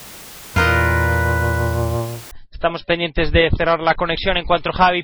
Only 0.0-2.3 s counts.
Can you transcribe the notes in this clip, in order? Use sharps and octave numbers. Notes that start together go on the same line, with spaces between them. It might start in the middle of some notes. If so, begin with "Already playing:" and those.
E2 A#2 F4 A#4 B4 D#5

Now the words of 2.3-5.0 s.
estamos pendientes de cerrar la conexión en cuanto Javi